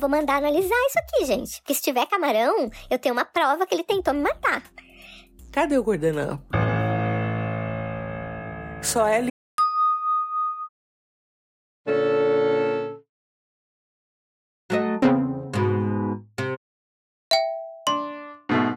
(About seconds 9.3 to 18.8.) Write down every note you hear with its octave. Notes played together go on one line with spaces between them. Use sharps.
D#6
A#2 D3 C#4 A4
F#3 A3 D#5
E2 C#3 B3 C4
G#2 B2
C3
E5 G5
D4 C6
G#2 B2 A3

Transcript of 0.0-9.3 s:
Eu vou mandar analisar isso aqui, gente. Porque se tiver camarão, eu tenho uma prova que ele tentou me matar. Cadê o guardanapo? Só ela